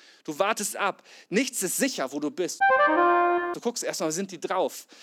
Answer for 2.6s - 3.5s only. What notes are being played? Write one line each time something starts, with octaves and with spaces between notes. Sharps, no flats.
G5
C5
D5
D#4
F4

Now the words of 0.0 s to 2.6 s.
Du wartest ab. Nichts ist sicher, wo du bist.